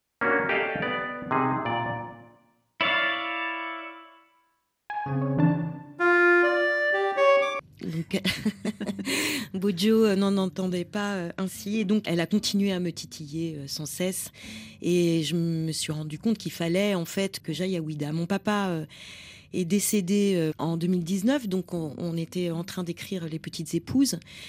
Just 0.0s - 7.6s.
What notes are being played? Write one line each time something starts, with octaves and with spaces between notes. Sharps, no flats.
A#3 C#4 D4 F#4
G4 A4 D5 D#5 F5
B3 D5
C3 D#4 G#4
A#2 D5
E4 C#5 D5 F5
G#5
C#3 C4
C#5
E3 D4 A5
F4
D5
G4
C#5
D6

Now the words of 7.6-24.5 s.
Donc, Bojo euh, n'en entendait pas euh, ainsi. Et donc, elle a continué à me titiller euh, sans cesse. Et je me suis rendu compte qu'il fallait, en fait, que j'aille à Ouida. Mon papa euh, est décédé euh, en 2019, donc on, on était en train d'écrire Les Petites Épouses.